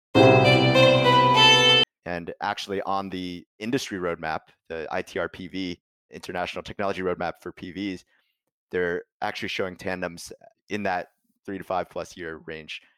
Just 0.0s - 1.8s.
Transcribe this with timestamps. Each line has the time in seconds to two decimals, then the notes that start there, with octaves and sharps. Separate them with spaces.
0.15 C2 B2 B3 E4 G4 C5
0.45 D5
0.75 C5
1.05 B4
1.35 A4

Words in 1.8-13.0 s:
And actually, on the industry roadmap, the itrpv International Technology Roadmap for PVs, they're actually showing tandems in that three to five plus year range